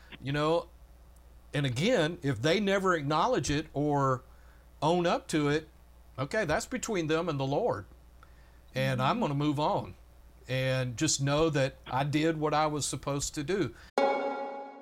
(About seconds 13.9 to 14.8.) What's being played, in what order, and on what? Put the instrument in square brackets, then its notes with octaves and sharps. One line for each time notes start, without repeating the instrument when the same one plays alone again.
[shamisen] C#4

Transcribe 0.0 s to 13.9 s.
you know, and again, if they never acknowledge it or own up to it, okay, that's between them and the Lord. And I'm going to move on. And just know that I did what I was supposed to do.